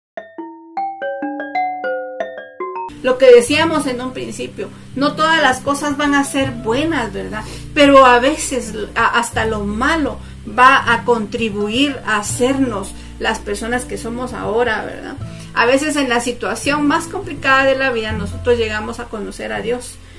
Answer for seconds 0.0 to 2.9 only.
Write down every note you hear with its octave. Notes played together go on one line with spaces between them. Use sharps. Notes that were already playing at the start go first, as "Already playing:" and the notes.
E5
E4
G5
C#5
D4
D5
F#5
C5
E5
D5
F#4
A#5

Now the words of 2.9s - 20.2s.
Lo que decíamos en un principio, no todas las cosas van a ser buenas, ¿verdad? Pero a veces hasta lo malo va a contribuir a hacernos las personas que somos ahora, ¿verdad? A veces en la situación más complicada de la vida nosotros llegamos a conocer a Dios.